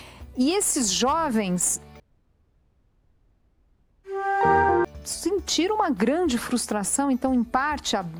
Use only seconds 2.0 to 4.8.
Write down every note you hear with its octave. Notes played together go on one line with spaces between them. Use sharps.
G4
E2 A#4 A#5
F4